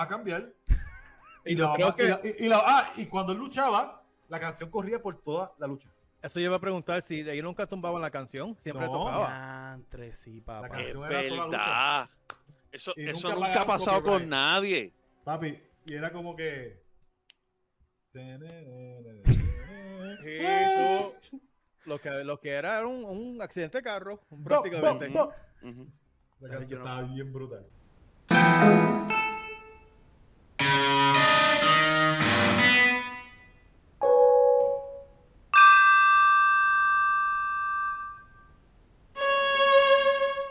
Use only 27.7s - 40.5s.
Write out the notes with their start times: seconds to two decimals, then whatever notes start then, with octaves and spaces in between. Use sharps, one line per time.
28.31 E3 F3 A3 B3 G5
28.60 G#3 F4 D#5
29.10 A4 E7
30.61 C#3
31.16 D4 D#5
31.63 D#3
32.21 G2 A#2
32.59 B3
34.01 B4 C#5 G#5
35.54 D6 G6 D#7
39.18 C#5